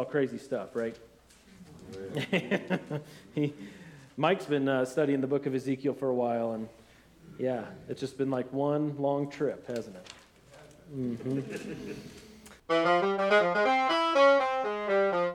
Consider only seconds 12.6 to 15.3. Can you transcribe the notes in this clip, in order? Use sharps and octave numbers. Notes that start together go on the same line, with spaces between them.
E3
F3
G3
G3
G#3
F3
G#3
C4
E4
C#4
C4
G#3
G3
F3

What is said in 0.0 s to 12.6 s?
crazy stuff, right? he, Mike's been uh, studying the book of Ezekiel for a while, and yeah, it's just been like one long trip, hasn't it? hmm